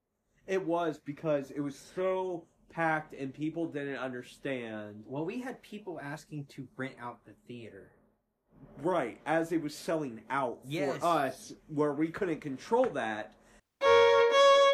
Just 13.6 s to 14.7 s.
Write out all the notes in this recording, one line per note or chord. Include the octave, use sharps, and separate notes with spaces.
A#4 C#5
C#5